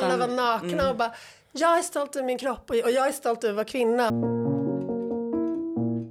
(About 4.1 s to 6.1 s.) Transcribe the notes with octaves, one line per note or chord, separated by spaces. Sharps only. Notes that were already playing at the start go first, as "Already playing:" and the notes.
Already playing: A#2
A#3
C#3
F#3
A#3
A#3
E4
E4
A#2